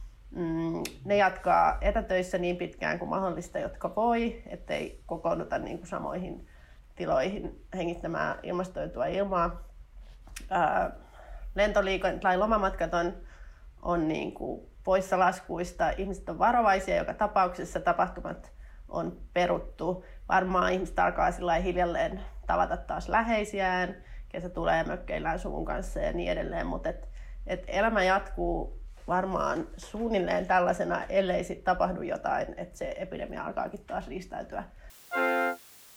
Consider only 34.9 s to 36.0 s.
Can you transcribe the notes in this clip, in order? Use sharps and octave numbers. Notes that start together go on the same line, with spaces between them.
C4 F4 A4 C5 F5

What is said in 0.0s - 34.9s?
Mm, ne jatkaa etätöissä niin pitkään kuin mahdollista, jotka voi, ettei kokoonnuta niin kuin samoihin tiloihin hengittämään ilmastoitua ilmaa. Ää, lentoliikenne tai lomamatkat on, on niin kuin poissa laskuista. Ihmiset on varovaisia joka tapauksessa. Tapahtumat on peruttu. Varmaan ihmiset alkaa sillä hiljalleen tavata taas läheisiään. Kesä tulee mökkeillään suvun kanssa ja niin edelleen. Mutta et, et elämä jatkuu varmaan suunnilleen tällaisena, ellei sitten tapahdu jotain, että se epidemia alkaakin taas riistäytyä